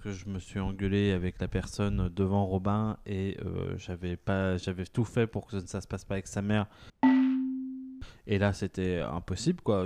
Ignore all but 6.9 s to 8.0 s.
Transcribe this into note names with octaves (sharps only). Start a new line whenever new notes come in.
C4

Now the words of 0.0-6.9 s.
que je me suis engueulé avec la personne devant Robin et euh, j'avais pas, j'avais tout fait pour que ça ne se passe pas avec sa mère.